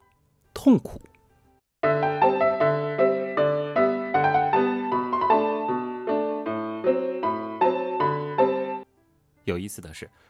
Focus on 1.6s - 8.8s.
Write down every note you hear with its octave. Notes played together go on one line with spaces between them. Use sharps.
D3 E5
G5
G3 C4 A5
E5
D3 E5
G3 C4 E5
D3 D5
G3 B3 E5
D3 F#5
G5
F#5
G3 B3 A5
B2 B5
C6
B5
A3 D4 A5
B2
A3 D4
A2
F#3 C4
A2 B5
F#3 C4 A5
D3 B5
G3 C4 A5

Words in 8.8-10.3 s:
有意思的是。